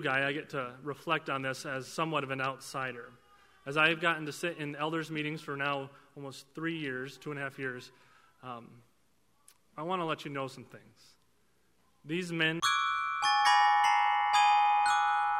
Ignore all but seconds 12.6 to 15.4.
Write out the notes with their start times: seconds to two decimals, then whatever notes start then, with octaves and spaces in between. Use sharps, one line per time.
12.62 C#6 D6 E6 F#6 G#6 D7
13.22 G#5 C#6 A6
13.45 G#5 B5 D6 G#6 A#6 C#7
13.84 A5 A#5 C7 F#7
14.33 G#5 B5 D#6 G#6 D#7 G7
14.86 D6 E6 F#6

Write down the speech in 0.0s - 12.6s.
guy, I get to reflect on this as somewhat of an outsider. As I have gotten to sit in elders' meetings for now almost three years, two and a half years, um, I want to let you know some things. These men